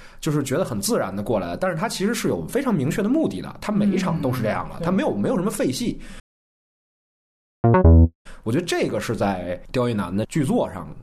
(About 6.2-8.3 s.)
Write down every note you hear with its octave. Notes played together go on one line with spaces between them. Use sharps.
A#2
F#3
E2